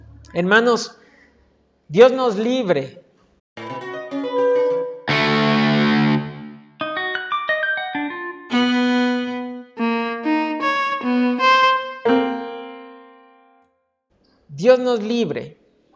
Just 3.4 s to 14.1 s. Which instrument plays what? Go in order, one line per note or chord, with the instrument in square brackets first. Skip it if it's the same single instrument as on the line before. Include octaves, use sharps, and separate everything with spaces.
[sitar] A2
B2
F#4
D#5
C#4
B4
G4
D4
E3
[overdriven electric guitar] D2 A3
[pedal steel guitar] D#4
F#4
F#6
D6
D#5
G6
F#5
D4
F4
[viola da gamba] B3
[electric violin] A#3
D#4
C#5
B3
C5
[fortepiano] A#3 C4